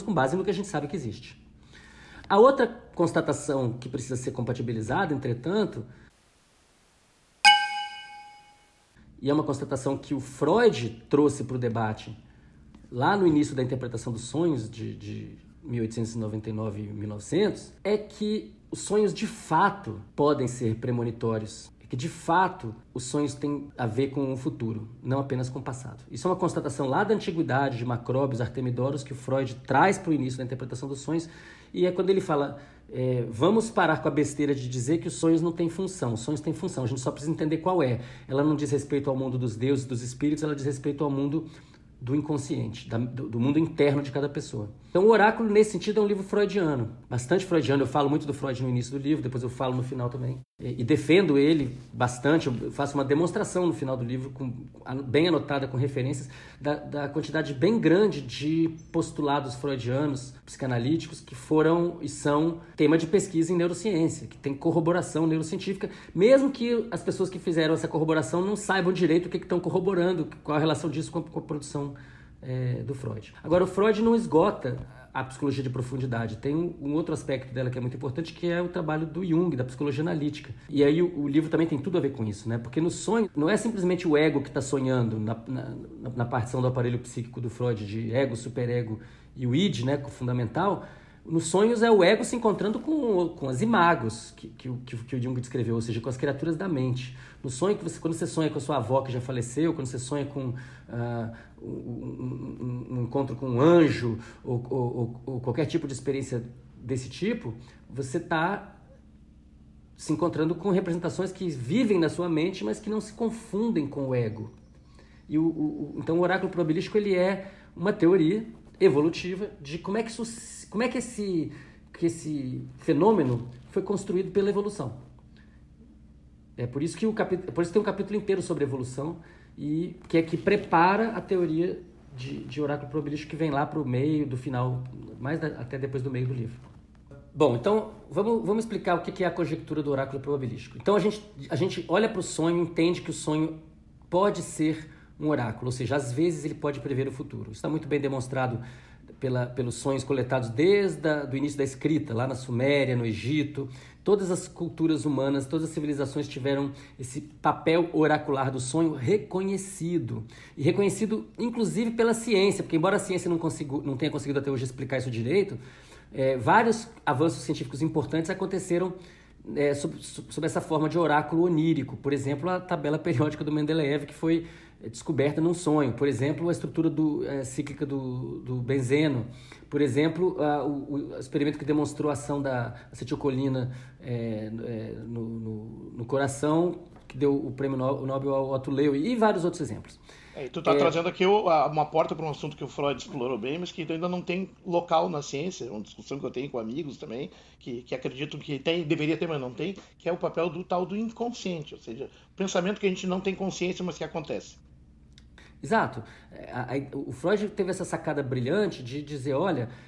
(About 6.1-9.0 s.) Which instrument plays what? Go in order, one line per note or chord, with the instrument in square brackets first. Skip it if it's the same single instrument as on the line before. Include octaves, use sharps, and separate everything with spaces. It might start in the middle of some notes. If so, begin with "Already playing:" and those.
[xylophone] G#5 G6 C#7 F#7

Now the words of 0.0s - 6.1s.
com base no que a gente sabe que existe. A outra constatação que precisa ser compatibilizada, entretanto,